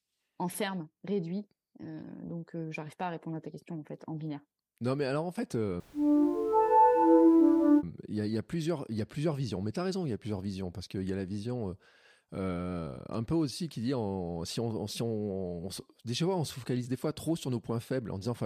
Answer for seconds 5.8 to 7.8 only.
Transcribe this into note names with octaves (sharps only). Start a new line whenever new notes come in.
D4
F4
A4
B4 A5
B4
E4
E4
D4
D4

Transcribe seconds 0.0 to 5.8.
enferme, réduit. Euh, donc, j'arrive pas à répondre à ta question en fait en binaire. Non, mais alors en fait,